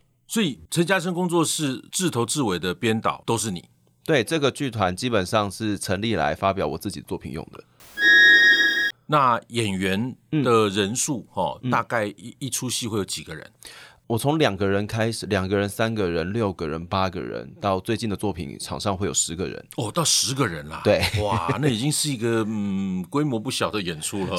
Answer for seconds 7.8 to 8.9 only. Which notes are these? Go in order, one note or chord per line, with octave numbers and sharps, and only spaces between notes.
G#6 A#6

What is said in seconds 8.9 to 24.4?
那演员的人数，哈、嗯，大概一一出戏会有几个人？我从两个人开始，两个人、三个人、六个人、八个人，到最近的作品场上会有十个人。哦，到十个人啦。对，哇，那已经是一个嗯规模不小的演出了。